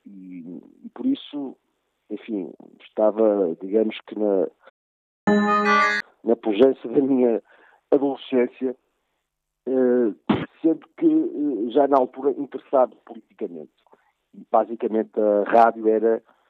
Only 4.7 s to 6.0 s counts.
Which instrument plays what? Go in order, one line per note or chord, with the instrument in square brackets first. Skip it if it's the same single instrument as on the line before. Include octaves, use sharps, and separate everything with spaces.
[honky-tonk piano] G#3 [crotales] A6
[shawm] D#5
[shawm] D4 [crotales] G6 B6 D#7
[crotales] G#6 A#6 C7